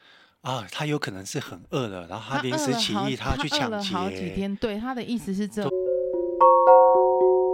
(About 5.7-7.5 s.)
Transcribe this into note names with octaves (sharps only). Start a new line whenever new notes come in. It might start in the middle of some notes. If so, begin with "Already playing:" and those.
Already playing: F#4 C#5
C5
F4
C5 A#5 C#6
C5 F#5 A#5
F#4
F#4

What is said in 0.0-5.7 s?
啊，他有可能是很饿了，然后他临时起意， 他去抢劫。好几天，对，他的意思是这样。